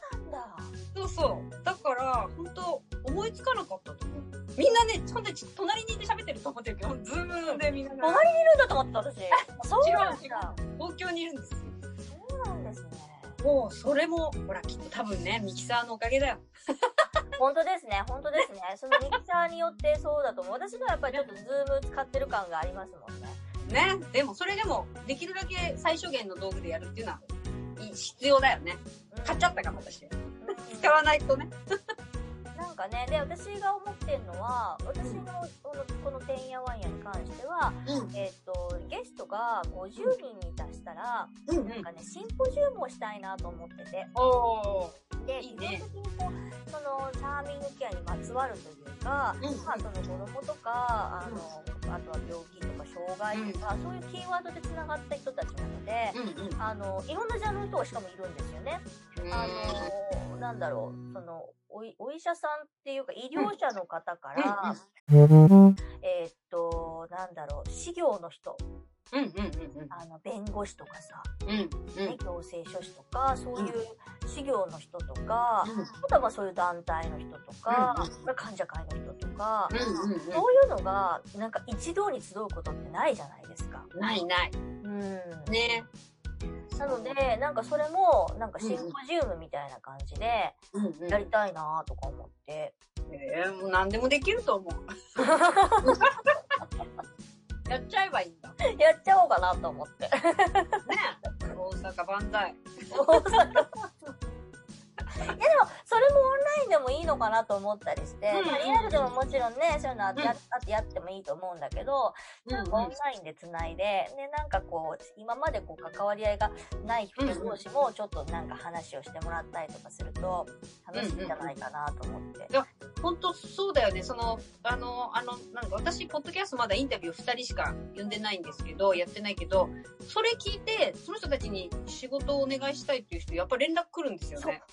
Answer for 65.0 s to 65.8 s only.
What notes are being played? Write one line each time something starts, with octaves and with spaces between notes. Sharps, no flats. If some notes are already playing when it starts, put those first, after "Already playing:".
D3
D#3
G3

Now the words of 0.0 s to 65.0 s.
なんだ。そうそう。だから、ほんと、思いつかなかったと思う。みんなね、ほんと、隣にいて喋ってると思ってるけど、ズームでみんなが隣にいるんだと思ってた、私。そうなん違う違だ。東京にいるんですよ。もう、それも、ほら、きっと多分ね、ミキサーのおかげだよ。本当ですね、本当ですね。そのミキサーによってそうだと思う。私のはやっぱりちょっとズーム使ってる感がありますもんね。ね。でも、それでも、できるだけ最小限の道具でやるっていうのは、い必要だよね。うん買っちゃったかも、私。うん使わないとね。かね、で、私が思ってるのは、私のこのこのてんやわんやに関しては、うん。えっ、と、ゲストが50 人に達したら、うんなんかね、シンポジウムをしたいなと思ってて。おー。で、基本的にこう、その、チャーミングケアにまつわるというか、うんまあ、その子供とか、あの、あとは病気とか障害とか、そういうキーワードで繋がった人たちなので、うんうん。あの、いろんなジャンルの人がしかもいるんですよね。あの、なんだろう、その、おい、お医者さんっていうか、医療者の方から、